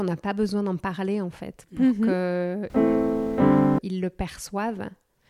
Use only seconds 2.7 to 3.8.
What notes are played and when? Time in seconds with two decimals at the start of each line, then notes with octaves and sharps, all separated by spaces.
2.74 E3 A3 C4
3.38 D3 G3 C4